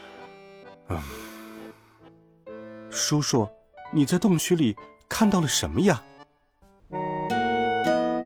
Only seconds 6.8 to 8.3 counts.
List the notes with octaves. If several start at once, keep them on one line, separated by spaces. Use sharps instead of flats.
D#3 F#3 A#5
A2 A#3 F#4 A#4 F#5
F2 B3 E4 D#5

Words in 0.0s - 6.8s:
嗯，叔叔，你在洞穴里看到了什么呀？